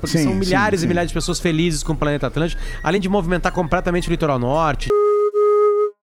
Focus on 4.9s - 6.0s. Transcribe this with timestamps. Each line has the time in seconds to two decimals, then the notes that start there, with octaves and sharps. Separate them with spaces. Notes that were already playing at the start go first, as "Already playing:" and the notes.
Already playing: G#4
5.33 G#4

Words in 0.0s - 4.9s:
Porque Sim, são milhares sim, e sim. milhares de pessoas felizes com o Planeta Atlântico, além de movimentar completamente o litoral norte,